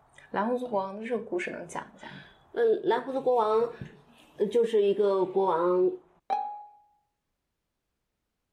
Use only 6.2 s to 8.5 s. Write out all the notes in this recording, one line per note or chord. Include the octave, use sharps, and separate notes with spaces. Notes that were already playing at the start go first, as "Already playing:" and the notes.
G5 G#5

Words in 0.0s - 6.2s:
蓝胡子国王的这个故事能讲一下？嗯，蓝胡子国王就是一个国王，